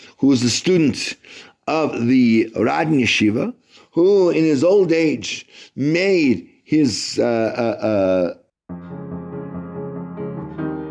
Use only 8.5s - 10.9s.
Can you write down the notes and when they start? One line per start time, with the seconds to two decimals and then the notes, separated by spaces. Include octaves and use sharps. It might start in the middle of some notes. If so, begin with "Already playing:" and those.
8.69 F2
8.90 C#3 G#3
9.11 F2
9.32 C#3 G#3
9.54 F2
9.75 C#3 G#3
9.96 F2
10.17 C#3 G#3
10.37 D#2
10.58 D#3 G3 C4 D#4